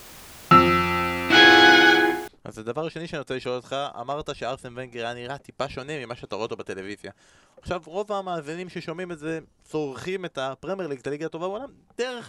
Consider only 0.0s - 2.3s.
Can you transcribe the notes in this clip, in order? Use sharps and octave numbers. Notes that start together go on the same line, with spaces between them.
F2 E6
E4 F4 G#4 F#5 G#5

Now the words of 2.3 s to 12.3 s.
אז הדבר השני שאני רוצה לשאול אותך, אמרת שארסן ונגר היה נראה טיפה שונה ממה שאתה רואה אותו בטלוויזיה. עכשיו, רוב המאזינים ששומעים את זה צורכים את הפרמייר ליג, את הליגה הטובה בעולם, דרך